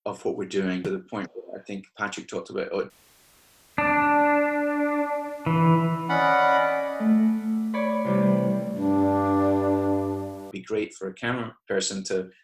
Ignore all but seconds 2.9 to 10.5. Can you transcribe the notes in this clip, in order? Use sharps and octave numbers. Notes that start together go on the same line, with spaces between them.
D4
E3
C#4 D5 D#5 F#5 B5
A3
C#5 D5 B5
C3 E3 G3
G2 D4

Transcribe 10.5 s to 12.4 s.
be great for a camera person to